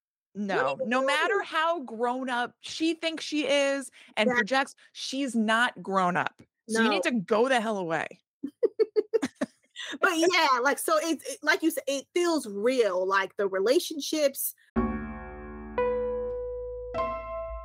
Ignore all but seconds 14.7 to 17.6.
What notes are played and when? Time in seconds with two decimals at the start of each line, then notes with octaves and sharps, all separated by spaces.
14.76 A1 D2 C#6
15.78 B4
16.94 E5 C6